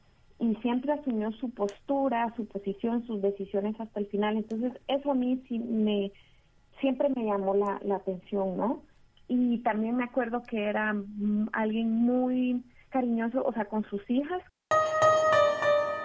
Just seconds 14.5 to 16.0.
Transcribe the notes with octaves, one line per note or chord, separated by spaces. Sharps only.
D#5
D#5
D5
D5